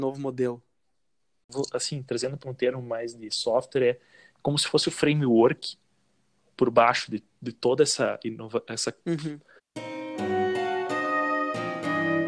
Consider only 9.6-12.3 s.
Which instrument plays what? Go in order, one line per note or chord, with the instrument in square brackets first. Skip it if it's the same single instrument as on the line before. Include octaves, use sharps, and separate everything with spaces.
[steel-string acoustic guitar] C4 D#4
[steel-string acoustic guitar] G2 G#3 F#5 [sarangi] F#4
[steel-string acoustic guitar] F5 G#5 A5
[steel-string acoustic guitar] D4 C5 A5 [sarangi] D#5
[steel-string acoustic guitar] E3 F3 C4
[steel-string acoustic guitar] G2 E3 D4 [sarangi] D#5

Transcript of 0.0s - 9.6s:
novo modelo? assim, trazendo para um termo mais de software, é como se fosse o framework por baixo de, de toda essa, inova essa Uhum.